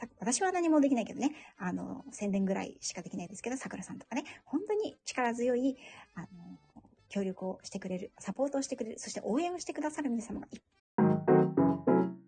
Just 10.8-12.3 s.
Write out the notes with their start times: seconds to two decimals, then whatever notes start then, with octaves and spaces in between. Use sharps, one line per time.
10.98 G#2 D#3 F#3
11.28 D#3 F#3 A3 C4 F#4
11.57 F#2 C#3 E3
11.87 C3 F#3 A3 C#4 E4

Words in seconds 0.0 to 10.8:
私は何もできないけどね、あの、宣伝ぐらいしかできないですけど、桜さんとかね、本当に力強い、あの、協力をしてくれる、サポートをしてくれる、そして応援をしてくださる皆様がいっ